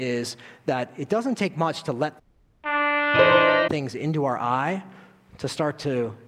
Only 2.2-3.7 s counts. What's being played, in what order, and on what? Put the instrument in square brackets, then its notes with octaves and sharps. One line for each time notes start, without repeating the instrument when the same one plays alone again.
[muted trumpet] D4
[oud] E3 C5 [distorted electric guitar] D#4 D#5